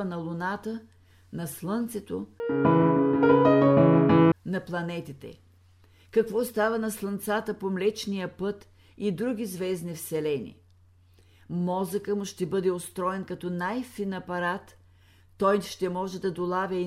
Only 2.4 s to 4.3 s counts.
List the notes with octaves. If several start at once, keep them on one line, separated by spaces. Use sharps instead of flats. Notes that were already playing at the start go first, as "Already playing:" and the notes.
Already playing: A#4
C#3
E3 B4
C#3
C#3
C#3
A#4
C#3 B4
C#3 D#5
C#3 C#5
E3
C#3
E3